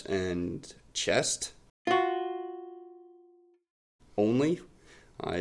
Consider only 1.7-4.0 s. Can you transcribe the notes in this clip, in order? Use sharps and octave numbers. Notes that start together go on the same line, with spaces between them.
F4 F#4